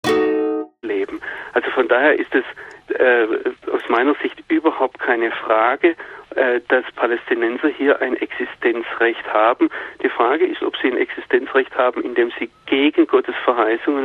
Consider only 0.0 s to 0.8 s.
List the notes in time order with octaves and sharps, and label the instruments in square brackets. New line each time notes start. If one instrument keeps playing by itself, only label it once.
[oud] D#4 F#4 A4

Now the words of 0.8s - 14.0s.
leben. Also von daher ist es äh, aus meiner Sicht überhaupt keine Frage, äh, dass Palästinenser hier ein Existenzrecht haben. Die Frage ist, ob sie ein Existenzrecht haben, indem sie gegen Gottes Verheißungen